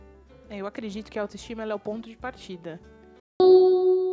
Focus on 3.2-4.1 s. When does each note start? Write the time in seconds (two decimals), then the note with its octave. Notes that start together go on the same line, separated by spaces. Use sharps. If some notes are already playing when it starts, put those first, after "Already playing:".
3.40 F#4